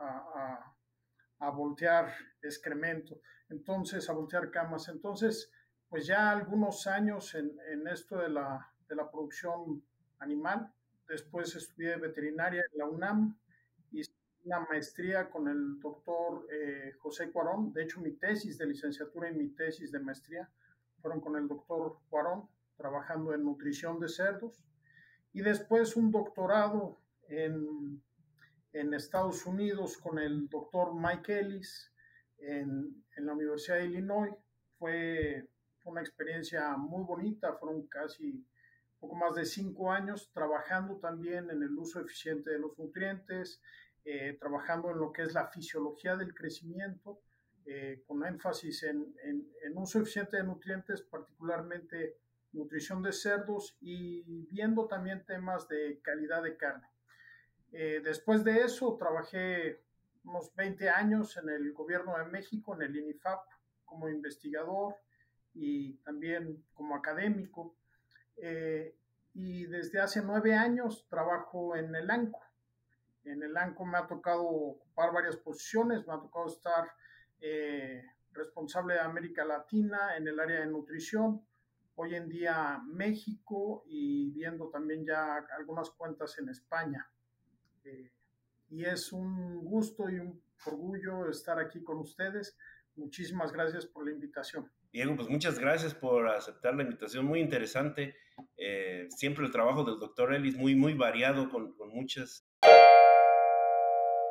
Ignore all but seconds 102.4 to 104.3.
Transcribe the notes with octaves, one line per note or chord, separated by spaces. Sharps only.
A#4 C#5 D#5 F5 G5